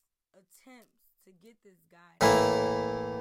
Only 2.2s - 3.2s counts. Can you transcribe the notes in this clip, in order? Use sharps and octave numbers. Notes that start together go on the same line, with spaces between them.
A2 E3 A#3 E4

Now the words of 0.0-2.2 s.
attempts to get this guy,